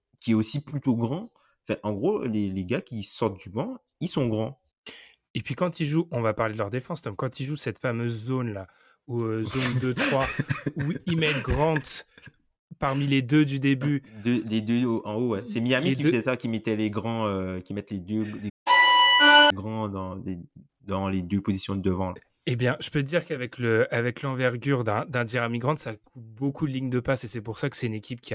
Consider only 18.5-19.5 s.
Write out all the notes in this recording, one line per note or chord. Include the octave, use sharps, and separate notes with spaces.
B5
D4 F#6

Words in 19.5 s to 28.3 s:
grands dans, dans les deux positions de devant. Eh bien, je peux te dire qu'avec le, avec l'envergure d'un, d'un Jeremy Grant, ça coupe beaucoup de lignes de passe et c'est pour ça que c'est une équipe qui